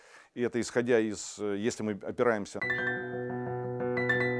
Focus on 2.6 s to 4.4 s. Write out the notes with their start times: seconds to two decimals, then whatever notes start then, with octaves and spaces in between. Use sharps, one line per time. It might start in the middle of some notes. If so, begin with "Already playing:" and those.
2.62 B2 B6
2.70 A6
2.78 B2 G6
2.87 A6
2.97 B2
3.13 B2
3.30 B2
3.46 B2
3.64 B2
3.80 B2
3.97 B2 B6
4.09 A6
4.15 B2
4.20 B6